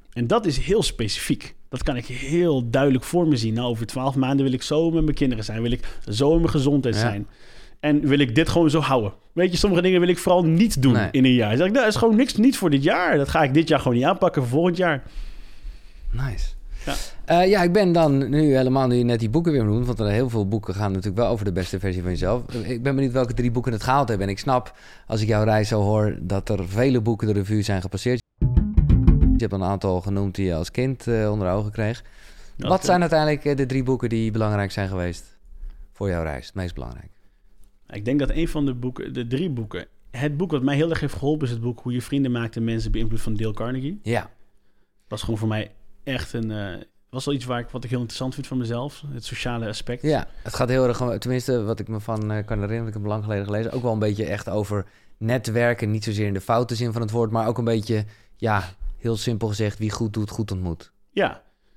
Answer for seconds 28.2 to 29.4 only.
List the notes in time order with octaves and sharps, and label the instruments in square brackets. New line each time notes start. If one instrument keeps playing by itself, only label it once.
[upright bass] B2
G#3
D3
A#1 C4
F1 D3
F1 C4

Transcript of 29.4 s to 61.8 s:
Je hebt een aantal genoemd die je als kind uh, onder ogen kreeg. Wat zijn uiteindelijk eh, de drie boeken die belangrijk zijn geweest voor jouw reis? Het meest belangrijk? Ik denk dat een van de boeken, de drie boeken, het boek wat mij heel erg heeft geholpen is het boek Hoe je vrienden maakt en mensen beïnvloedt van Dale Carnegie. Ja. Was gewoon voor mij echt een, uh, was wel iets waar ik, wat ik heel interessant vind van mezelf, het sociale aspect. Ja, het gaat heel erg, tenminste wat ik me van uh, kan herinneren, ik heb lang geleden gelezen, ook wel een beetje echt over netwerken, niet zozeer in de foute zin van het woord, maar ook een beetje, ja, heel simpel gezegd, wie goed doet, goed ontmoet. Ja,